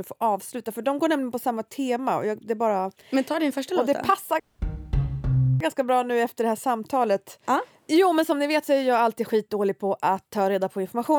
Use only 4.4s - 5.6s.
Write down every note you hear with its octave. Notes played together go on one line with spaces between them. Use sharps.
D#3
C#3
C3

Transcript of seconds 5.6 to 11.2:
ganska bra nu efter det här samtalet. Ja. Jo men som ni vet så är jag alltid skitdålig på att ta reda på information